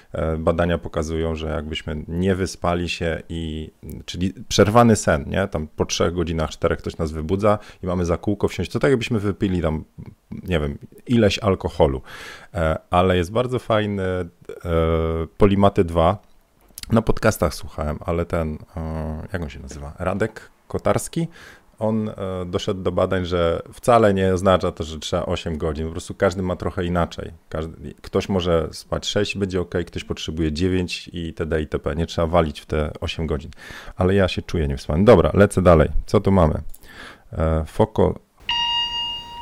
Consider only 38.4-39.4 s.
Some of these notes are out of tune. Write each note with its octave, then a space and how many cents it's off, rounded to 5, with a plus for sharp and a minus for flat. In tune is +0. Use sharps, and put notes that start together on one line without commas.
A#5 +25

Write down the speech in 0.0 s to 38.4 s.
e, badania pokazują, że jakbyśmy nie wyspali się i, czyli przerwany sen, nie, tam po trzech godzinach, czterech ktoś nas wybudza i mamy za kółko wsiąść, to tak jakbyśmy wypili tam, nie wiem, ileś alkoholu. E, ale jest bardzo fajny e, Polimaty 2, na podcastach słuchałem, ale ten, e, jak on się nazywa? Radek Kotarski. On e, doszedł do badań, że wcale nie oznacza to, że trzeba 8 godzin. Po prostu każdy ma trochę inaczej. Każdy, ktoś może spać 6, będzie ok, ktoś potrzebuje 9 i itd. itp. Nie trzeba walić w te 8 godzin. Ale ja się czuję niewyspany. Dobra, lecę dalej. Co tu mamy? E, foko,